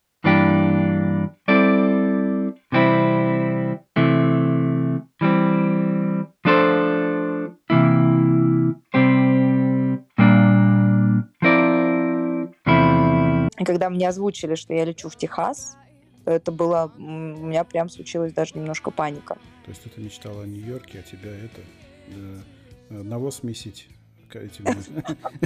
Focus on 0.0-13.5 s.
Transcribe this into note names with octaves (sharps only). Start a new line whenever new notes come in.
G2 E3 A#3 D4 G4
G3 C4 E4 A4 D5
C3 E3 G3 C4 E4
C3 E3 A3
E3 G3 C4
F3 A3 D4 A4 C5
C3 E3 A#3 E4
C3 G3 C4 G4 C5
A#2 G3 A#3 D4
F3 C4 E4 A#4 D5
E2 C3 F3 A3 E4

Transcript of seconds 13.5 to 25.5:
И когда мне озвучили, что я лечу в Техас, это было, у меня прям случилась даже немножко паника. То есть ты мечтала о Нью-Йорке, а тебя это э, навоз месить